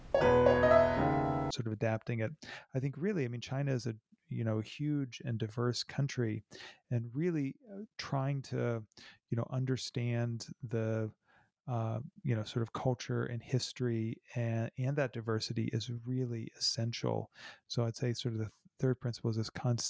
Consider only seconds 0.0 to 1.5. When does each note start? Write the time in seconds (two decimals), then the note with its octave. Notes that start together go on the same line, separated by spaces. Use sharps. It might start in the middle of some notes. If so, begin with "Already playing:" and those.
0.14 C#5
0.20 E2 B2 G#3 B3 B4
0.46 C#5
0.63 D#5
0.71 E5
0.96 D#2 C#3 G#3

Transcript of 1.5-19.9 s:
sort of adapting it. I think really, I mean, China is a you know huge and diverse country, and really uh, trying to you know understand the uh, you know, sort of culture and history and and that diversity is really essential. So I'd say sort of the third principle is this con-